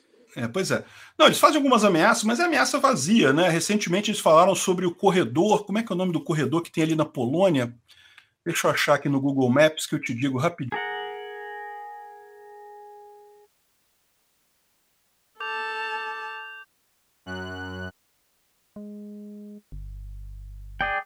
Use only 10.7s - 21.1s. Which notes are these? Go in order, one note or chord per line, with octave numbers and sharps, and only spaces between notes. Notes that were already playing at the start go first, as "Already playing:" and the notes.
G#4 A#4 F#5
A4 A5 D6 G6 F7
F#2 F#6
G#3
G1
G#4 D5 G5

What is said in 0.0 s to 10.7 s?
É, pois é. Não, eles fazem algumas ameaças, mas é ameaça vazia, né? Recentemente eles falaram sobre o corredor. Como é que é o nome do corredor que tem ali na Polônia? Deixa eu achar aqui no Google Maps que eu te digo rapidinho.